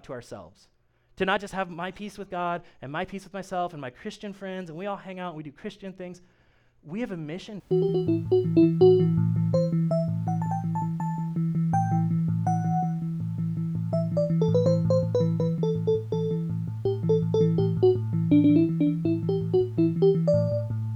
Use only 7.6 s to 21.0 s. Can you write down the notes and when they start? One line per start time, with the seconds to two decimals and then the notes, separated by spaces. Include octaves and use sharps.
7.71 E3 F#4
7.82 G4
7.89 E3
7.94 F#4
8.07 A2 E4
8.25 A2
8.32 F#4
8.44 E3
8.57 E4
8.63 E3
8.81 A2 F#4
9.00 E3
9.17 A2
9.36 E3
9.53 E3 C5
9.72 E3
9.91 E3 E5
10.08 A2
10.27 E3 F#5
10.42 A2 A5
10.51 G5
10.64 E3
10.75 A5
10.82 E3
11.00 E3 A5
11.18 E3
11.36 E3
11.55 E3
11.73 A2 G5
11.92 E3
12.11 E3
12.28 A2
12.46 E3 F#5
12.65 E3
12.83 E3
13.02 E3
13.20 A2
13.38 E3
13.57 E3
13.75 A2
13.93 E3 E5
14.12 E3
14.17 D5
14.30 E3
14.42 A4
14.48 A2
14.54 B4
14.66 E3 C5
14.85 A2
14.90 C5
15.03 A2
15.15 B4
15.20 E3
15.40 E3 B4
15.58 E3 A4
15.75 A2
15.87 A4
15.95 A2
16.12 E3 A4
16.31 E3
16.50 A2
16.68 A2
16.85 A2 G4
17.03 E3
17.09 A4
17.22 A2
17.34 A4
17.41 E3
17.58 A2 G4
17.77 A2
17.83 F#4
17.95 A2
18.13 E3
18.31 A2 D4
18.44 D4
18.50 E3
18.56 E4
18.69 E3
18.81 D4
18.87 E3
19.05 A2 E4
19.23 E3
19.29 G4
19.41 A2
19.54 F#4
19.60 A2
19.78 E3 E4
19.96 E3
20.02 G4
20.15 E3
20.28 D5
20.34 A2
20.52 A2
20.70 A2